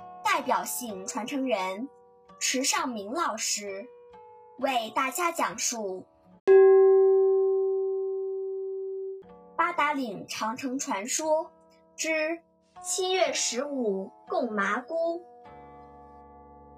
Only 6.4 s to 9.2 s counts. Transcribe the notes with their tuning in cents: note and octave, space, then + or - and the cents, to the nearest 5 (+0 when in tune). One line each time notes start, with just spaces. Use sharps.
G4 -30